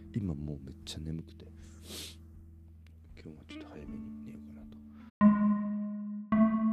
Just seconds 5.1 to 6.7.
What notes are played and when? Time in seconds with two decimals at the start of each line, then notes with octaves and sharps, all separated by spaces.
5.21 G#3
6.32 A3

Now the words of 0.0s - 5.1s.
今もうめっちゃ眠くて。今日もちょっと早めに寝ようかな。